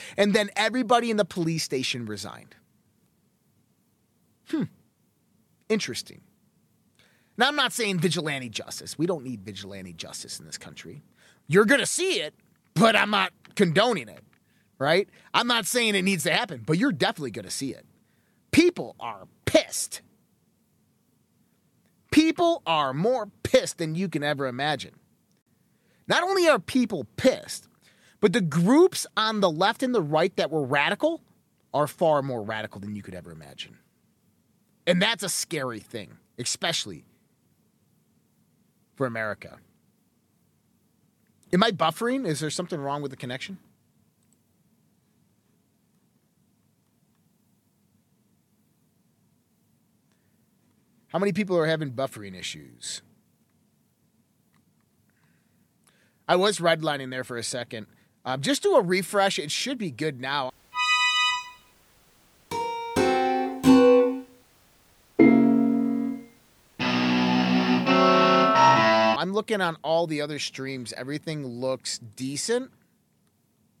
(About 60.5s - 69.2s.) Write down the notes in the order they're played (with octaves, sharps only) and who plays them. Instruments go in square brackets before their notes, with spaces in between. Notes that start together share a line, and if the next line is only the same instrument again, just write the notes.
[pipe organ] B5 D#6
[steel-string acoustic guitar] A#4
C4 F#4 G4 A4
C4 F#4 B4 A5
[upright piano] C#3 A#3 E4 C7
[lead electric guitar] B1 B2
[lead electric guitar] D#2 C4 [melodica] F#3 [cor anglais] A3
[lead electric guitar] C2 [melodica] A#5
[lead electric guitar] A2 [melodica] E4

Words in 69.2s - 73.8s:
I'm looking on all the other streams. Everything looks decent.